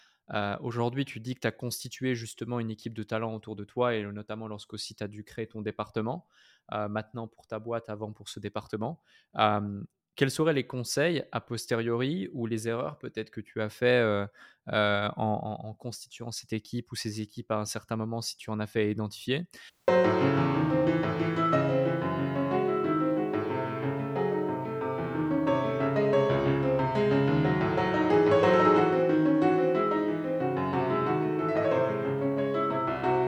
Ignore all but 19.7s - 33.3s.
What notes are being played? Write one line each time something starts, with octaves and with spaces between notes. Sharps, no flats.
F#3 C5
A2
C#3
E2
D#3
C4
E3
A2
E3
E4
C#3 D#5
C4
E3
F#2
C#3
C#4
G#3 F#4
E4
D#3 E4
C4
G#3 F#4
A2
C3
A3
C#3
A3
F#3 G#4
D#4
C3
A3
C3
E2
D#3
C#4
C3 C#5
A3
C#3 E5
G#3 D#5
C3 C#5
C#2
C#3
C4
C3
G#3
C#3
D#2
F#3
A2
F#3
D#4
E3 G#4
A2 C#5
F#3 C5
A4
D#4
G#4
E3 F#4
C4
D#3
C#4
E3 F#4
C4
G#3 E4
D#4
E3
C4
C#3 F#4
F#2
C3 F#4
G#3 E4
D#3 F#4
A3
E3 A4
E5
A2 D#5
C#5
C3 C5
G#3
C#3
C#4
G#3 C#5
E4
C3 E4
C2
C3 F#4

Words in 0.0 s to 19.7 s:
Euh, aujourd'hui, tu dis que tu as constitué justement une équipe de talents autour de toi, et notamment lorsqu'aussi tu as dû créer ton département, euh, maintenant pour ta boîte, avant pour ce département. Euh, quels seraient les conseils a posteriori ou les erreurs peut-être que tu as fait en, en, constituant cette équipe ou ces équipes à un certain moment, si tu en as fait identifier,